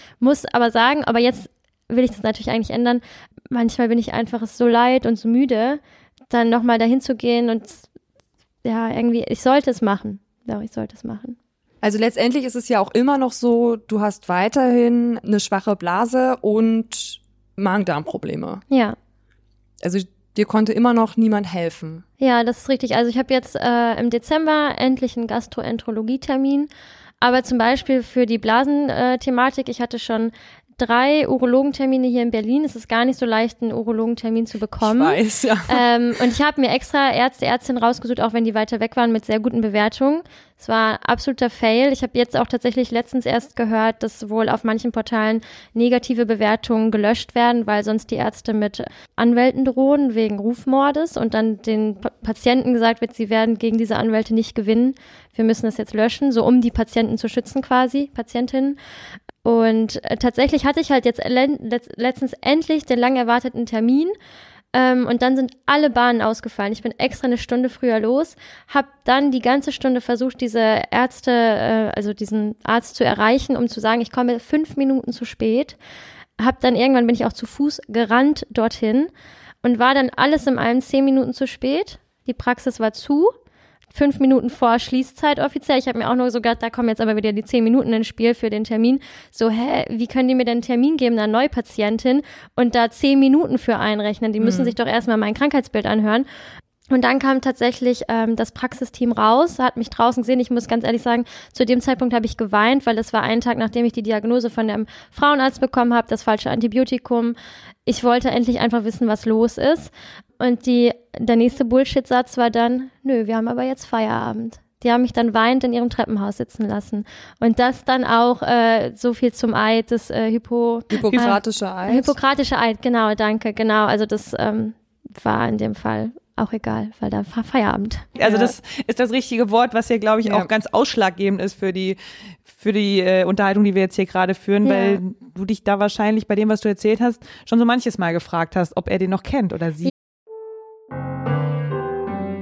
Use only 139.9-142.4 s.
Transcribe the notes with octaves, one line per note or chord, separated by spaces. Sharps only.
A4
F#1 C4
D3 A#3 B4
E2 B3 G4 C5
F#2 G3 C4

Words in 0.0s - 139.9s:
Muss aber sagen, aber jetzt will ich das natürlich eigentlich ändern. Manchmal bin ich einfach so leid und so müde, dann nochmal dahin zu gehen und ja, irgendwie, ich sollte es machen. Doch, ich sollte es machen. Also letztendlich ist es ja auch immer noch so, du hast weiterhin eine schwache Blase und Magen-Darm-Probleme. Ja. Also dir konnte immer noch niemand helfen. Ja, das ist richtig. Also ich habe jetzt äh, im Dezember endlich einen Gastroenterologie-Termin. Aber zum Beispiel für die Blasenthematik, ich hatte schon drei Urologentermine hier in Berlin. Es ist gar nicht so leicht, einen Urologentermin zu bekommen. Ich weiß, ja. Ähm, und ich habe mir extra Ärzte, Ärztinnen rausgesucht, auch wenn die weiter weg waren, mit sehr guten Bewertungen. Es war absoluter Fail. Ich habe jetzt auch tatsächlich letztens erst gehört, dass wohl auf manchen Portalen negative Bewertungen gelöscht werden, weil sonst die Ärzte mit Anwälten drohen wegen Rufmordes und dann den pa Patienten gesagt wird, sie werden gegen diese Anwälte nicht gewinnen. Wir müssen das jetzt löschen, so um die Patienten zu schützen quasi, Patientinnen. Und äh, tatsächlich hatte ich halt jetzt letztens endlich den lang erwarteten Termin. Ähm, und dann sind alle Bahnen ausgefallen. Ich bin extra eine Stunde früher los, habe dann die ganze Stunde versucht, diese Ärzte, äh, also diesen Arzt zu erreichen, um zu sagen, ich komme fünf Minuten zu spät. Hab dann irgendwann bin ich auch zu Fuß gerannt dorthin und war dann alles in allem zehn Minuten zu spät. Die Praxis war zu fünf Minuten vor Schließzeit offiziell. Ich habe mir auch nur so gedacht, da kommen jetzt aber wieder die zehn Minuten ins Spiel für den Termin. So, hä, wie können die mir denn einen Termin geben, einer Neupatientin und da zehn Minuten für einrechnen? Die müssen mhm. sich doch erstmal mein Krankheitsbild anhören. Und dann kam tatsächlich ähm, das Praxisteam raus, hat mich draußen gesehen. Ich muss ganz ehrlich sagen, zu dem Zeitpunkt habe ich geweint, weil das war ein Tag, nachdem ich die Diagnose von dem Frauenarzt bekommen habe, das falsche Antibiotikum. Ich wollte endlich einfach wissen, was los ist. Und die, der nächste Bullshit-Satz war dann, nö, wir haben aber jetzt Feierabend. Die haben mich dann weinend in ihrem Treppenhaus sitzen lassen. Und das dann auch äh, so viel zum Eid, das äh, Hypo, Hippokratische Eid. Hippokratische Eid, genau, danke, genau. Also das ähm, war in dem Fall auch egal, weil da war Feierabend. Also ja. das ist das richtige Wort, was hier, glaube ich, ja. auch ganz ausschlaggebend ist für die für die äh, Unterhaltung, die wir jetzt hier gerade führen, ja. weil du dich da wahrscheinlich bei dem, was du erzählt hast, schon so manches Mal gefragt hast, ob er den noch kennt oder sie.